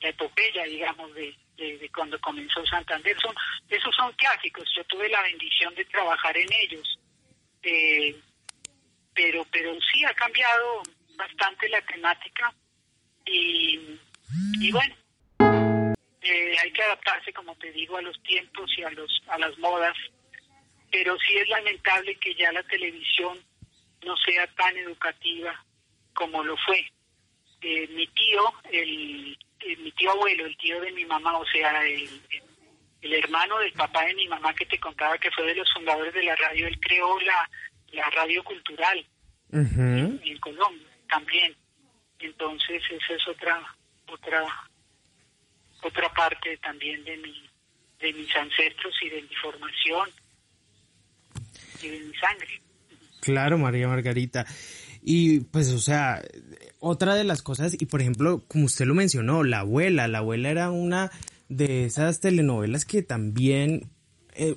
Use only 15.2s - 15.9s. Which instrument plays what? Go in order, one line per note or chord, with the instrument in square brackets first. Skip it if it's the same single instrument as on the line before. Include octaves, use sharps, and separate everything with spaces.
[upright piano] A2 [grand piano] G#4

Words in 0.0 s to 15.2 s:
epopeya, digamos, de, de, cuando comenzó Santander. Son, esos son clásicos, yo tuve la bendición de trabajar en ellos, eh, pero, pero sí ha cambiado bastante la temática y, y bueno,